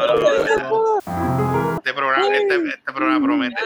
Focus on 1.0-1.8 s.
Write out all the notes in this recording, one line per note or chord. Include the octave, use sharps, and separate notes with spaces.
F2
E4
C3 F4
G#3 G#4
E3 A#4